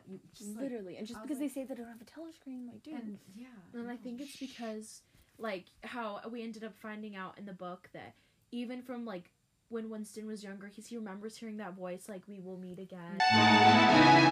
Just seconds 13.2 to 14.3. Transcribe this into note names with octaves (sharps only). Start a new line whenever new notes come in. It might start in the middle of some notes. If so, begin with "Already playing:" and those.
Already playing: F#5 A5
A2 G#3 D#4
A2 G#3 B3 E4
C#3 E3 B3 D#4 E5 G#5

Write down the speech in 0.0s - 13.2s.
You just like, Literally, and just because they like- say they don't have a telescreen, like dude, and yeah. And I think it's because like how we ended up finding out in the book that even from like when Winston was younger, he's, he remembers hearing that voice like "We will meet again."